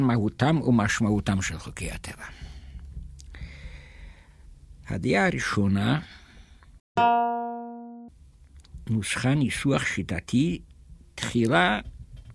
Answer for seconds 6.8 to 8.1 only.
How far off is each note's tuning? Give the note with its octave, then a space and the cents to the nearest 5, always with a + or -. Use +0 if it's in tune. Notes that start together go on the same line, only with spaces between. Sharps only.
A#3 +25